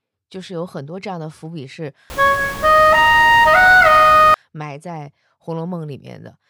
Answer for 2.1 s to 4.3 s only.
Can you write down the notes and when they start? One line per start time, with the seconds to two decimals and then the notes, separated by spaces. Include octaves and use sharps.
2.18 C#5
2.64 D#5
2.94 A#5
3.46 D#5
3.55 F#5
3.85 D#5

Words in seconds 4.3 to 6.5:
埋在《红楼梦》里面的。